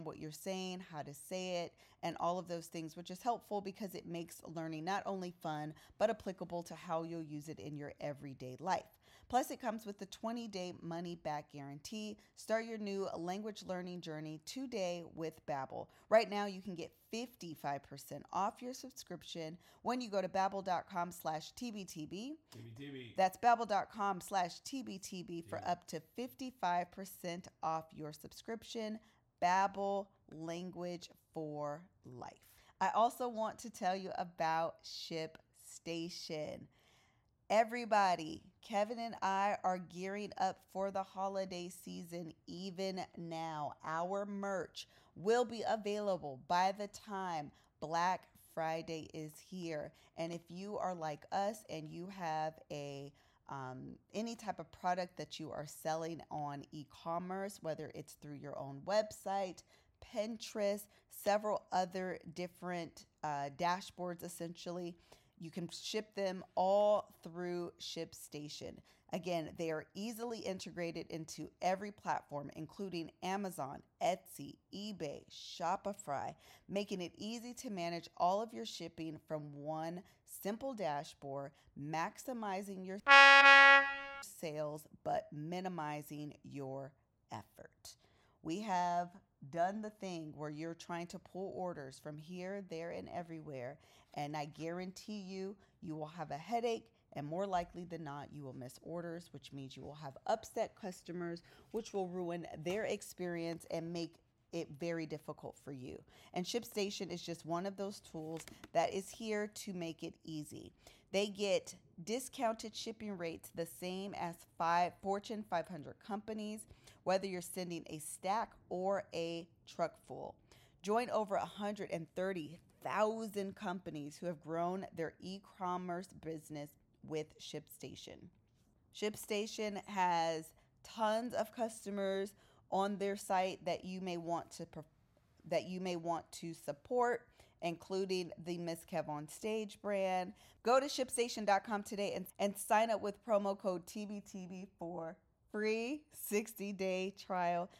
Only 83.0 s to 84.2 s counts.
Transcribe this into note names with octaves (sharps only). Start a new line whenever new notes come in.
C#4
C#4